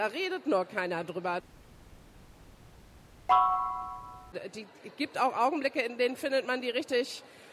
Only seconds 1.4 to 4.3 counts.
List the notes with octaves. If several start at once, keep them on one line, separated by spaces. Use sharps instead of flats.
F#5 B5 C#6 E6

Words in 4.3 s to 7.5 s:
Die gibt auch Augenblicke, in denen findet man die richtig